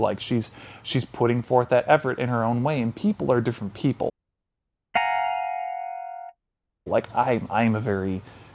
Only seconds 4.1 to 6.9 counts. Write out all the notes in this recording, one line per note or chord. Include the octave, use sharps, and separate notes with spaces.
F5 F#5 G#5 A#5